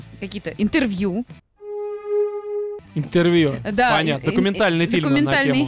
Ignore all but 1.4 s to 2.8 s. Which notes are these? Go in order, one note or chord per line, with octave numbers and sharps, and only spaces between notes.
G#4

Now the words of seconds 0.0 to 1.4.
какие-то интервью.